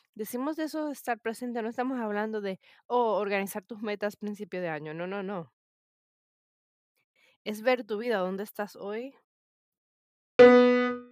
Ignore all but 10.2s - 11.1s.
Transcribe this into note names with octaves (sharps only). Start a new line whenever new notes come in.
B3